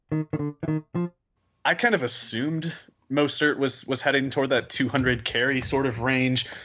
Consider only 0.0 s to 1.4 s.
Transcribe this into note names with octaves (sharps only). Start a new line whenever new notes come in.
D#3
D#3
D3
E3
D#3
F3